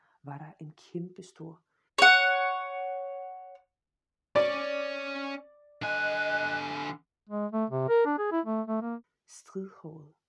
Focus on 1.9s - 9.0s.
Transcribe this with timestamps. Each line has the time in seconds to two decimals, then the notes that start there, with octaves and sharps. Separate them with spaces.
1.98 C#5 F#5
4.36 C#4 C#5 D5
5.82 D3 D#5 G#5 F#6
7.29 G#3
7.52 A3
7.70 C3
7.89 A#4
8.06 D4
8.18 G#4
8.32 E4
8.45 A3
8.67 A3
8.82 A#3